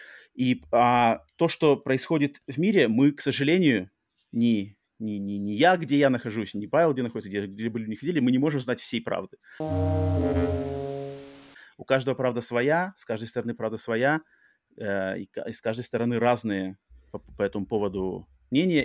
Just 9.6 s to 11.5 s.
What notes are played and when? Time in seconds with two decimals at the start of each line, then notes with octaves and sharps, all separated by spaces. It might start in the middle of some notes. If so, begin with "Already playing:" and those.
Already playing: D#3
9.69 F#2
10.18 F2 C#3
10.34 F2